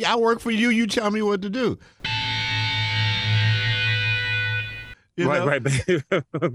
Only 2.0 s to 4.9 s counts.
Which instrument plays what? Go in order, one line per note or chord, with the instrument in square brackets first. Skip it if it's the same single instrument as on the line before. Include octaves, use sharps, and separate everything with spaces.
[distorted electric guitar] B4 A5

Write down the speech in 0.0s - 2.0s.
I work for you. You tell me what to do.